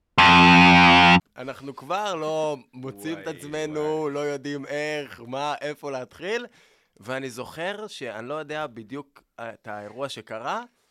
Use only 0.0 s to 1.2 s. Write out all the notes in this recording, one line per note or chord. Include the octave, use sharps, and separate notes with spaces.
F2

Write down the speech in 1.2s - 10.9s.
אנחנו כבר לא מוצאים את עצמנו. לא יודעים איך, מה, איפה להתחיל, ואני זוכר שאני לא יודע בדיוק את האירוע שקרה,